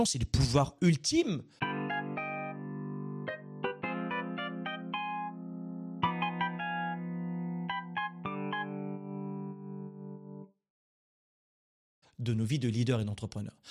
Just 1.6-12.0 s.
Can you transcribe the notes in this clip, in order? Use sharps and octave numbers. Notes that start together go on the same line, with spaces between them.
D3 G3 B3 F4 G5 B5
F5 G#5
D#5 G5
C5 D#5
G4 B4
F3 G#3 C4 F4 G#4 C5
B4 D5
D5 F5
D#5 G5
G#5 C6
F3 B3 D#4 B5 D6
G#5 C6
G5 B5
F5 G#5
G5 B5
G#5 C6
D3 G3 D6
G#5 C6